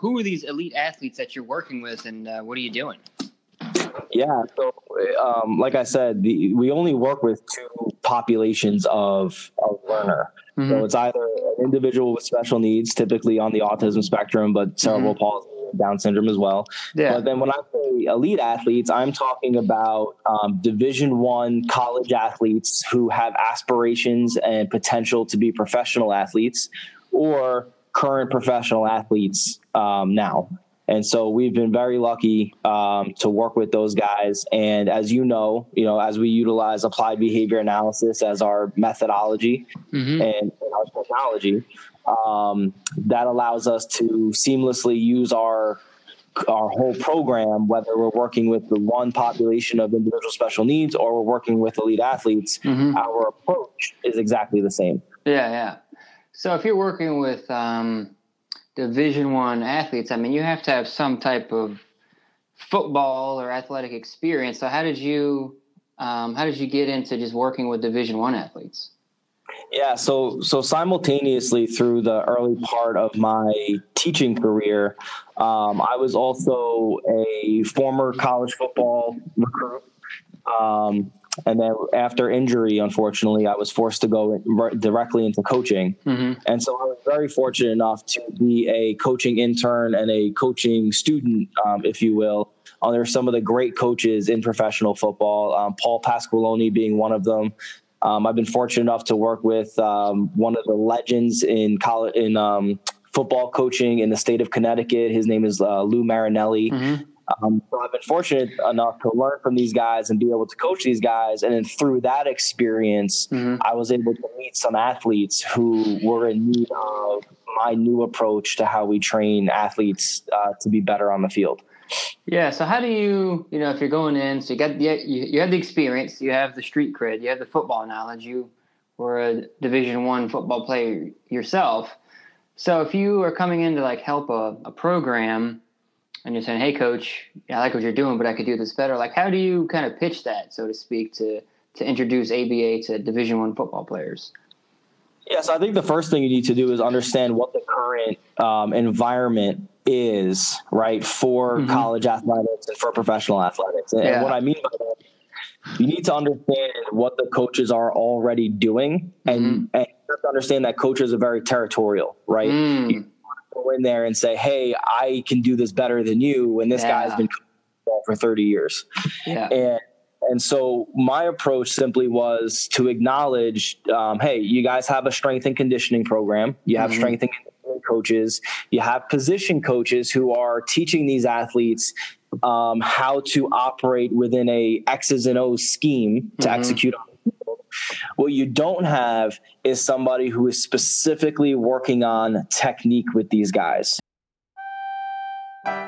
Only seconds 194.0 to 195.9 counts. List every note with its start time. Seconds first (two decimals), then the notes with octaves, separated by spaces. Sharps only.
194.58 G5
195.66 G3 E5 F#5 G5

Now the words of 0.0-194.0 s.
Who are these elite athletes that you're working with, and uh, what are you doing? Yeah. So, um, like I said, the, we only work with two populations of, of learner. Mm-hmm. So it's either an individual with special needs, typically on the autism spectrum, but cerebral mm-hmm. palsy, Down syndrome as well. Yeah. But then when I say elite athletes, I'm talking about um, Division One college athletes who have aspirations and potential to be professional athletes, or current professional athletes um, now. And so we've been very lucky um, to work with those guys. And as you know, you know, as we utilize applied behavior analysis as our methodology mm-hmm. and, our technology, um, that allows us to seamlessly use our our whole program, whether we're working with the one population of individual special needs or we're working with elite athletes, mm-hmm. our approach is exactly the same. Yeah, yeah. So if you're working with um division one athletes. I mean you have to have some type of football or athletic experience. So how did you um, how did you get into just working with division one athletes? Yeah, so so simultaneously through the early part of my teaching career, um, I was also a former college football recruit. Um, and then after injury, unfortunately, I was forced to go directly into coaching. Mm-hmm. And so I was very fortunate enough to be a coaching intern and a coaching student, um, if you will, under some of the great coaches in professional football. Um, Paul Pasqualoni being one of them. Um, I've been fortunate enough to work with um, one of the legends in college in um, football coaching in the state of Connecticut. His name is uh, Lou Marinelli. Mm-hmm. Um, so I've been fortunate enough to learn from these guys and be able to coach these guys. And then through that experience, mm-hmm. I was able to meet some athletes who were in need of my new approach to how we train athletes uh, to be better on the field. Yeah. So how do you, you know, if you're going in, so you got the, you, you have the experience, you have the street cred, you have the football knowledge, you were a Division One football player yourself. So if you are coming in to like help a, a program and you're saying, "Hey, coach, I like what you're doing, but I could do this better." Like, how do you kind of pitch that, so to speak, to to introduce ABA to Division One football players? Yes, I think the first thing you need to do is understand what the current um, environment is, right, for mm-hmm. college athletics and for professional athletics. And, yeah. and what I mean by that you need to understand what the coaches are already doing and, mm-hmm. and understand that coaches are very territorial, right? Mm. You go in there and say, Hey, I can do this better than you when this yeah. guy's been for 30 years. Yeah. And and so my approach simply was to acknowledge, um, hey, you guys have a strength and conditioning program. You have mm-hmm. strength and conditioning coaches. You have position coaches who are teaching these athletes um, how to operate within a X's and O's scheme to mm-hmm. execute on what you don't have is somebody who is specifically working on technique with these guys.